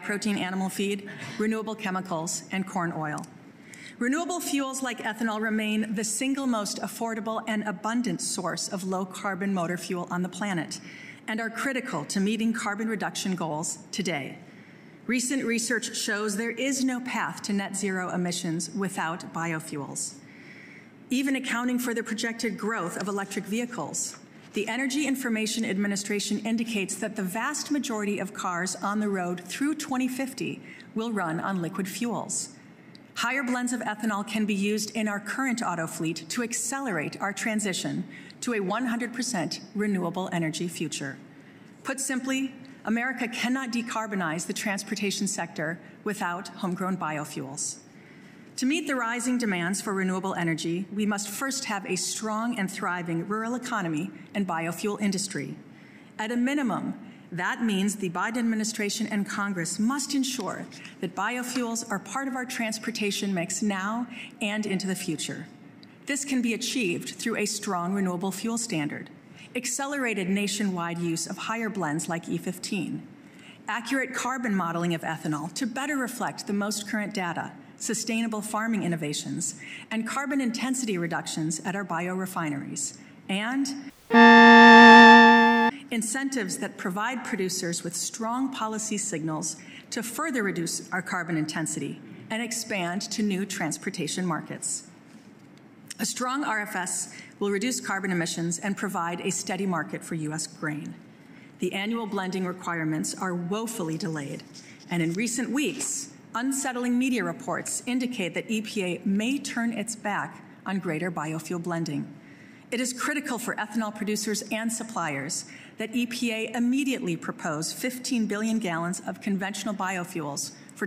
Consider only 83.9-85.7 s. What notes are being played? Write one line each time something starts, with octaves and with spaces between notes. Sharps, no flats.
A#3 A5